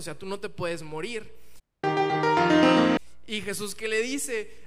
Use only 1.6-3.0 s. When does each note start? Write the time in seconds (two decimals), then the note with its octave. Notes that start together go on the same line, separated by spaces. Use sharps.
1.83 D#3 G4
1.97 G4
2.10 D#3 G4
2.23 A#4
2.37 F2 F4
2.50 D#4
2.63 F2 C4
2.77 A#3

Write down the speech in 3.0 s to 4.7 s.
Y Jesús que le dice,